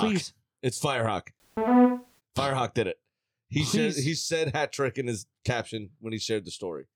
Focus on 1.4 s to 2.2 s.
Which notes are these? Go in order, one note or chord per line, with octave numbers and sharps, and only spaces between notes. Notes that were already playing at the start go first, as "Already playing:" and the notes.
A3
B3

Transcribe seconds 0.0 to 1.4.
Please, It's Firehawk.